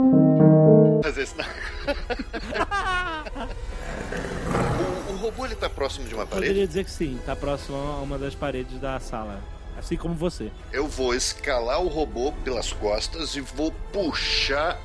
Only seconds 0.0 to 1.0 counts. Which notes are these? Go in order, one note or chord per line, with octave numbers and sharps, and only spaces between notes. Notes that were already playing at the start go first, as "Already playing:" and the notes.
Already playing: C4
D#3
D#3
A3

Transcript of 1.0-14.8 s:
fazer isso não. o, o robô ele tá próximo de uma parede? Poderia dizer que sim, tá próximo a uma das paredes da sala. Assim como você. Eu vou escalar o robô pelas costas e vou puxar